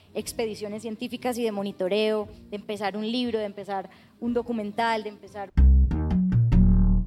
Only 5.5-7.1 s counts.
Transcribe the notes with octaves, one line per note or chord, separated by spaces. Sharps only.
C2
D#2
F#3
A#2
D#1 F#3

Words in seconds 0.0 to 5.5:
expediciones científicas y de monitoreo, de empezar un libro, de empezar un documental, de empezar